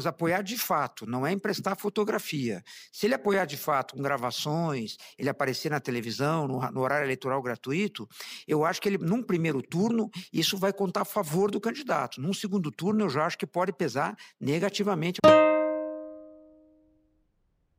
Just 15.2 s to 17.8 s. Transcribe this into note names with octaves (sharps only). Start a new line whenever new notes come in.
D#4 C5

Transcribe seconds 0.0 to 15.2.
apoiar de fato, não é emprestar fotografia. Se ele apoiar de fato com gravações, ele aparecer na televisão, no, no horário eleitoral gratuito, eu acho que ele, num primeiro turno, isso vai contar a favor do candidato. Num segundo turno, eu já acho que pode pesar negativamente